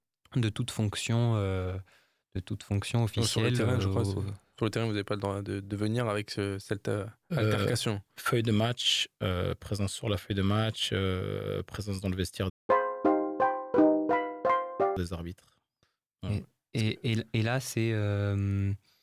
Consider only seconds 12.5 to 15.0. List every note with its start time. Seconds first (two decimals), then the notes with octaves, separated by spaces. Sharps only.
12.69 G#4 C5 F5 B5
13.05 D#4 G4 C5 F5
13.40 C5 G5 B5
13.74 D#4 G4 B4
14.09 B4 F5 B5
14.45 C5 F5 C6
14.80 G4 D5 F5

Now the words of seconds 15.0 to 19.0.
des arbitres. Et, et, et là, c'est euh,